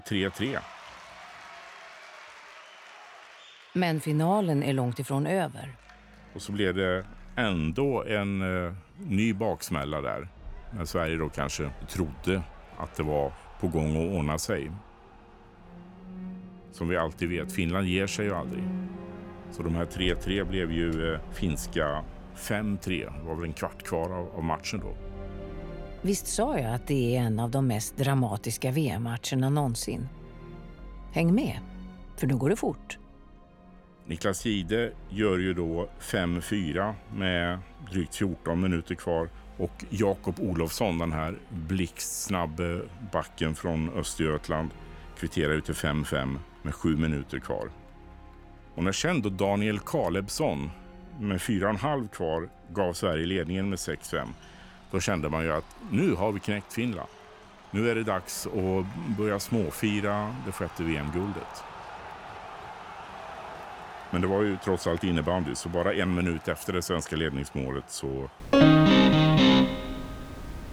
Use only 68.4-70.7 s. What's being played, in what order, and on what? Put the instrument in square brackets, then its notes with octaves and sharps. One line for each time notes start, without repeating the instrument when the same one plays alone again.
[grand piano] C#4
[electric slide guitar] D#3 [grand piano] D#4
[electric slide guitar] G3 C4
D#3
G3 C4